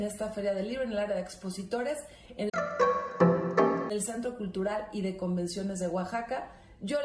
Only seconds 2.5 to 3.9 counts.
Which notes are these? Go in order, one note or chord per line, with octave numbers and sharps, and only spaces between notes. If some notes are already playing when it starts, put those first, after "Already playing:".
D5 E5 F5
B4 C#5 G5
C3 E3 F3
A3 A#3 C#4 D#4 G4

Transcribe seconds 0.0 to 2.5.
esta Feria del Libro, en el área de expositores, en